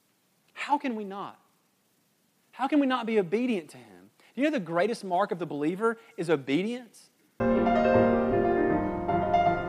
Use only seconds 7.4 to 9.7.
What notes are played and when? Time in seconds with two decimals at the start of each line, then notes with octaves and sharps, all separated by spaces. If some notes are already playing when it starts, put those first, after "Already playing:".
Already playing: A#2 G3 C5
7.56 A#2 G3
7.66 F5
7.75 D#5
7.84 C5
7.94 A#2 G3 A#4
8.13 G4
8.31 A#2 G3 F4
8.44 F4
8.58 D#4
8.70 G2 F3 D#4
9.08 G2 F3 F5
9.22 D#5
9.33 F5
9.46 F3 F5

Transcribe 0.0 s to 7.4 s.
How can we not? How can we not be obedient to Him? You know the greatest mark of the believer is obedience?